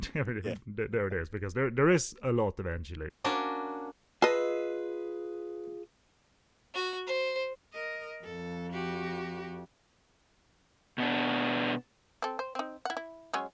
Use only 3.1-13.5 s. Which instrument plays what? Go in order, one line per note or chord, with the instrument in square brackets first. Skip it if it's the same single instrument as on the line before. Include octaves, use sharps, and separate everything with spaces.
[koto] A#3 C#4 D4 F#4
[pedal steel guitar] F4 G#4 E6 [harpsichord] B4 [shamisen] D#5 A5
[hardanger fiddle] F#4
C5
[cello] A#4 D#5
[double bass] F2 [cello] A4
[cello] F#4 G4
[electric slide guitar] B2 B3 D4
[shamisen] C4 A4
C5
C4 D#4
E4 F#5
E4
F#3 G#3 C#4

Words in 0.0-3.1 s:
there it is. There- There it is. Because there there is a lot eventually.